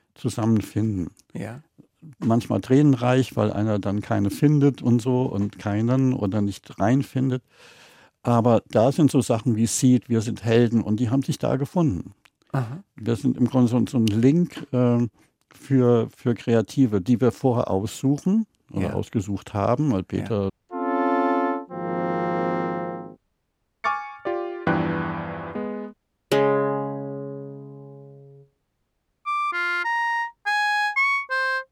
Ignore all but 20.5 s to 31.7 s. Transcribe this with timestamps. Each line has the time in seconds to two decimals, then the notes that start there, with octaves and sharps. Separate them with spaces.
20.72 C4 C#4 F4 A4
21.70 G#1 F3 A#3 C4
23.84 G#5 C#6 D6 F6 A6 C#7
24.25 F4 G4 D5
24.67 E2 G2 E3 F3 G5 F#6
25.55 G#3 B3
26.32 C#3 G#3
29.26 D6
29.53 F4
29.85 A#5
30.47 G#5
30.97 C#6
31.31 C5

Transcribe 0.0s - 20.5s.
zusammenfinden. Ja. Manchmal tränenreich, weil einer dann keine findet und so und keinen oder nicht reinfindet. Aber da sind so Sachen wie Seed, wir sind Helden und die haben sich da gefunden. Aha. Wir sind im Grunde so, so ein Link äh, für, für Kreative, die wir vorher aussuchen oder ja. ausgesucht haben, weil Peter, ja.